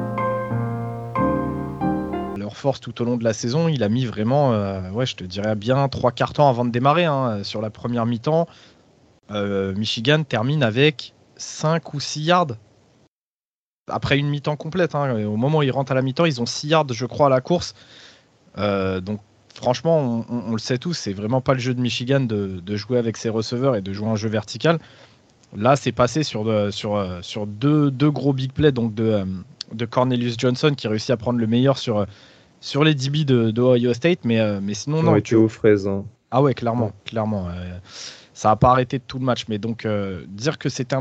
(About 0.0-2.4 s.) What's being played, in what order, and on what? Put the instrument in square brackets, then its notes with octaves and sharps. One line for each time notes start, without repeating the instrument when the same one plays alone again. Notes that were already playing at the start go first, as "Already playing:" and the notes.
Already playing: [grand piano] A#2 F3 G#3 C4
C5 C6
A#2 F3 A#3
D#2 C#3 G3 A#3 C5 C6
D#2 D#3 G3 C4 G4 G5
F4 F5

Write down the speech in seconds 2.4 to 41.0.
leur force tout au long de la saison, il a mis vraiment, euh, ouais, je te dirais bien trois quarts temps avant de démarrer. Hein, sur la première mi-temps, euh, Michigan termine avec 5 ou 6 yards après une mi-temps complète. Hein. Au moment où ils rentrent à la mi-temps, ils ont 6 yards, je crois, à la course. Euh, donc franchement, on, le sait tous, c'est vraiment pas le jeu de Michigan de, jouer avec ses receveurs et de jouer un jeu vertical. Là, c'est passé sur, sur, sur deux, deux, gros big plays donc de, de Cornelius Johnson qui réussit à prendre le meilleur sur, sur les DB de, Ohio State, mais, euh, mais sinon, non. été aux fraises. Hein. Ah ouais, clairement, clairement. ça n'a pas arrêté de tout le match, mais donc euh, dire que c'était un